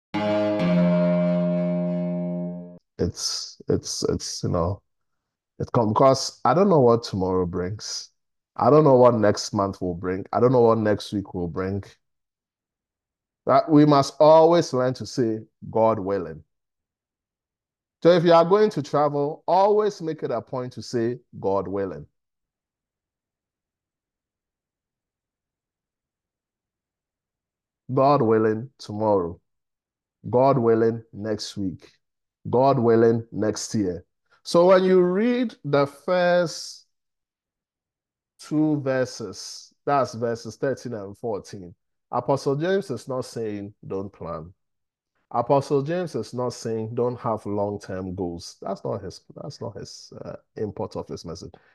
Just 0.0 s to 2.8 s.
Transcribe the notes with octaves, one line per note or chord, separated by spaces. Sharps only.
G#2
F2